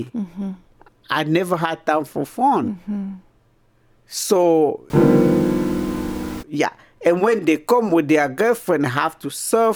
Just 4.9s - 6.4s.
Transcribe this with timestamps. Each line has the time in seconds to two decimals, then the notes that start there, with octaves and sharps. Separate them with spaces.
4.93 D3 D#3 F3 G3 B3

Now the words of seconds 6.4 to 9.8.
yeah, and when they come with their girlfriend, I have to serve